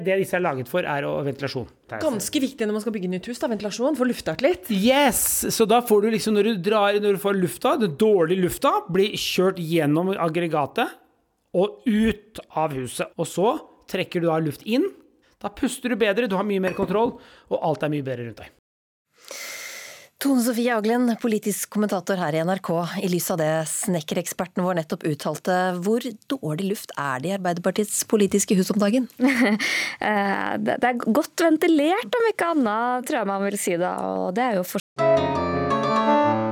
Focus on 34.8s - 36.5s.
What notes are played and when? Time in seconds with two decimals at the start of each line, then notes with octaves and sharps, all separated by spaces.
34.98 C#3 E4 E5
35.16 F2 D#4 D#5
35.34 F2 D5
35.52 C#3
35.70 A3 C#5
35.83 D5
35.88 A3
35.96 C#5
36.06 D4
36.24 A2